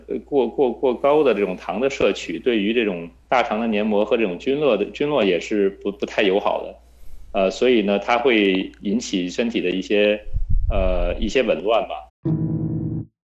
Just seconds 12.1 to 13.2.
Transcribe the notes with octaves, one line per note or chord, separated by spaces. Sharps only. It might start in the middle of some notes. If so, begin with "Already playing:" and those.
E1 A1 D#3 E3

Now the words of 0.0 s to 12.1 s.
过过过高的这种糖的摄取，对于这种大肠的黏膜和这种菌落的菌落也是不不太友好的。呃，所以呢，它会引起身体的一些呃一些紊乱吧。